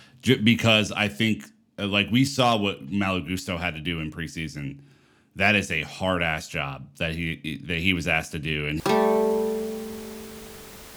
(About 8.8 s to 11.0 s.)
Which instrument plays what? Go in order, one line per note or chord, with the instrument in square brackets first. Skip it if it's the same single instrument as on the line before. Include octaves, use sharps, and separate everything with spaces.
[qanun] G3 A3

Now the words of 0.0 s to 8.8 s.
j- because I think uh, like we saw what Malo Gusto had to do in preseason, that is a hard ass job that he that he was asked to do, and